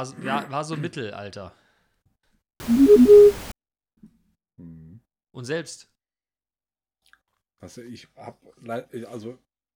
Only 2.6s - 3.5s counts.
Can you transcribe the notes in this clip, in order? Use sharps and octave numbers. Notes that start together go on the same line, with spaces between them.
A#3
C#4
G#4
B3
G#4